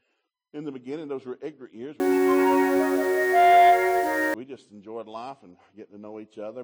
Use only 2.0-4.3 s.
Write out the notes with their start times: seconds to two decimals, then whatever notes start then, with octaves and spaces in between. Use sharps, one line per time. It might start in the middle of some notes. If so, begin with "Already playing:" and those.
Already playing: C#4 F#4 A#4 C#5
2.09 A5
2.27 C6
2.36 A5
2.44 A#5
2.62 F#5
2.79 D#5
2.97 F#4 A#4 C#5 D#5
3.14 D#5
3.32 F5
4.01 D#4 A#4 C#5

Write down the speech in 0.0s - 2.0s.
in the beginning, those were ignorant years.